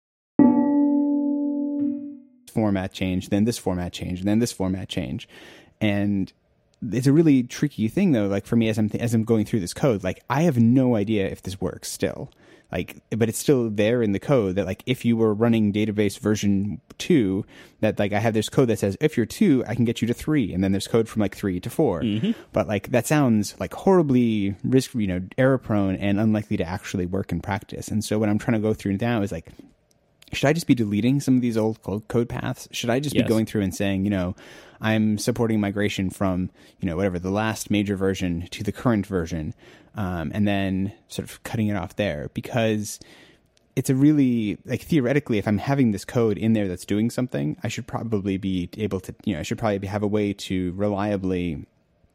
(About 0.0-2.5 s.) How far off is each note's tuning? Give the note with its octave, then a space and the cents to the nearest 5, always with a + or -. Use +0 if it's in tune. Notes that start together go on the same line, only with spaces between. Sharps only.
B3 +0 D4 -30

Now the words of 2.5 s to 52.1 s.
format change, then this format change, then this format change, and it's a really tricky thing though. Like for me, as I'm th- as I'm going through this code, like I have no idea if this works still like but it's still there in the code that like if you were running database version 2 that like I have this code that says if you're 2 I can get you to 3 and then there's code from like 3 to 4 mm-hmm. but like that sounds like horribly risk you know error prone and unlikely to actually work in practice. And so what I'm trying to go through now is like should I just be deleting some of these old code paths? Should I just yes. be going through and saying, you know, I'm supporting migration from, you know, whatever the last major version to the current version, um, and then sort of cutting it off there because it's a really like theoretically, if I'm having this code in there that's doing something, I should probably be able to, you know, I should probably have a way to reliably